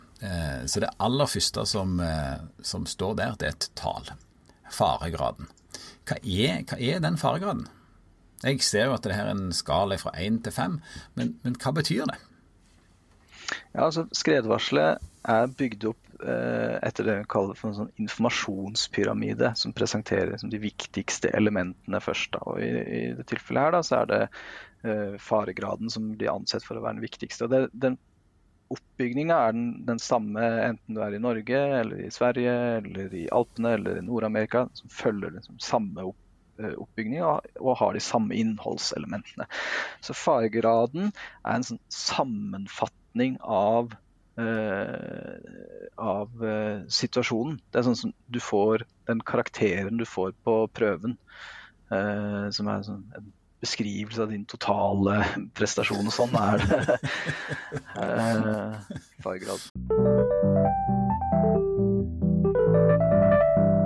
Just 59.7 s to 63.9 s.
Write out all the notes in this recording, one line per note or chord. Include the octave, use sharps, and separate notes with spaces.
B1
A4
B2 G3
D5
G1 B4
D5
G2 D3 G3
E5
B1 G5
B2 G3
E2 A5
G5
E3 G3 E5
A4
A1 G4
A2 G3
E2
E3 G3
A1 G4
B4
A4
A2 E3
D5
A1 D5
E5
G2 G3 D5
E5
G1 D5
E5
G2 E3 G3